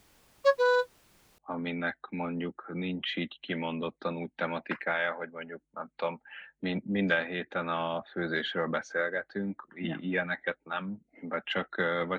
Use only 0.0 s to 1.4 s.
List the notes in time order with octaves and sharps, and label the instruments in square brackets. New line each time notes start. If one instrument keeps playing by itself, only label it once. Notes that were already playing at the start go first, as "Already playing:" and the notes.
[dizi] C#5
B4